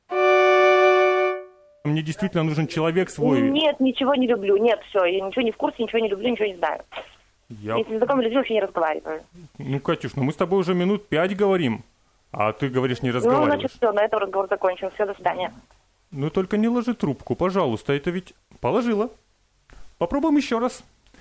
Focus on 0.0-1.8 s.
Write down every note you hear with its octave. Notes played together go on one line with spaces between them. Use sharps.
F#4 D5